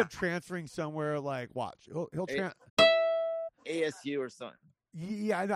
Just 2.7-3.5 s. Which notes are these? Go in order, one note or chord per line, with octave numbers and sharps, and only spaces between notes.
E5